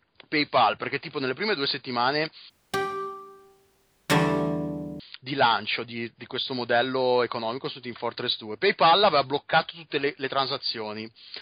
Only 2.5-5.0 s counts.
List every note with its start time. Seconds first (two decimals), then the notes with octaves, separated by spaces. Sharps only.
2.74 G4
4.10 E2 D3 G3 A3 E5